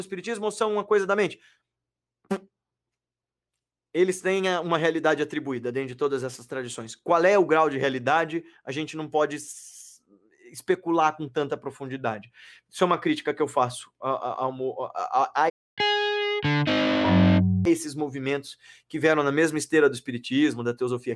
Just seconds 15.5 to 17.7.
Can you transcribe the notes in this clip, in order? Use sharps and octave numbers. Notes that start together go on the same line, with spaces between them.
G#4
D3
C4 D#4
G2 F#3